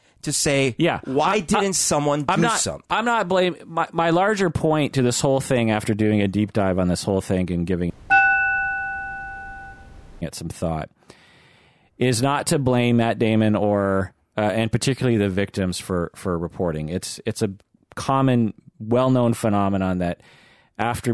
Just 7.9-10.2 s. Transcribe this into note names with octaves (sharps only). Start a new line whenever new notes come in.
G5 F#6 E7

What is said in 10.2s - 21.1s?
it some thought, is not to blame Matt Damon or uh, and particularly the victims for for reporting. It's it's a common, well known phenomenon that after